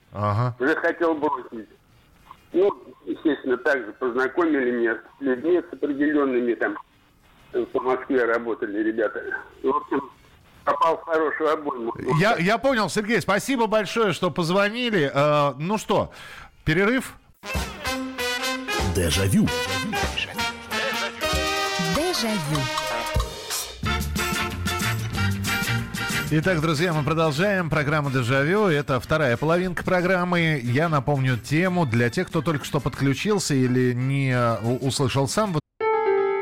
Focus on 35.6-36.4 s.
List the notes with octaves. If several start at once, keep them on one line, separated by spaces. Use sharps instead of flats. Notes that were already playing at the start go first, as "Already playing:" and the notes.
A4
G#4
G4
G#4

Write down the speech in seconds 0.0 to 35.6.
Ага. Уже хотел бросить. Ну, естественно, также познакомили меня с людьми, с определенными там по Москве работали ребята. В общем, попал в хорошую обойму. Я, я понял, Сергей, спасибо большое, что позвонили. Э, ну что, перерыв? Дежавю. Дежавю. Итак, друзья, мы продолжаем программу «Дежавю». Это вторая половинка программы. Я напомню тему для тех, кто только что подключился или не э, услышал с самого